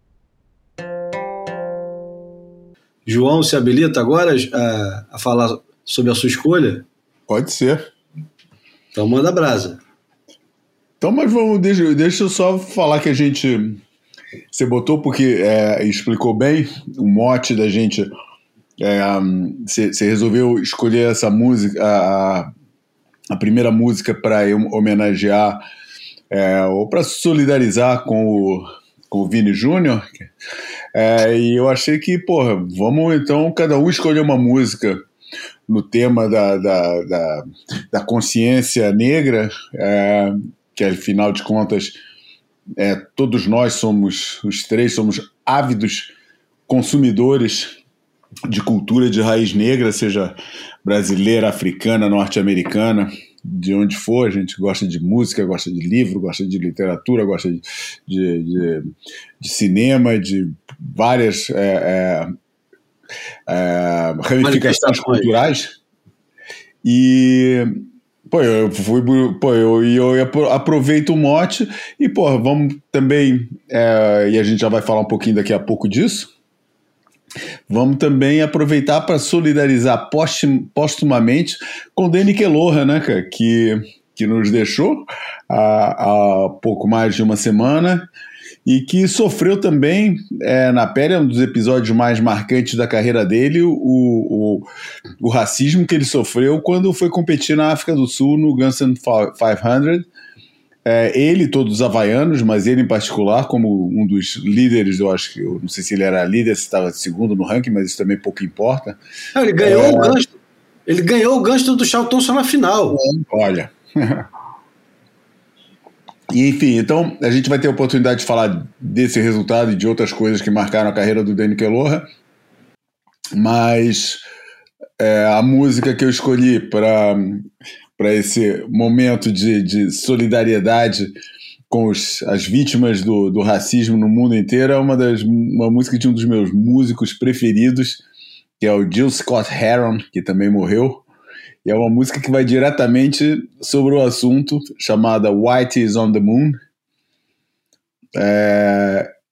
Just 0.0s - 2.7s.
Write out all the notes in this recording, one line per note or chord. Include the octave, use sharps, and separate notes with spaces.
F3
G3
F3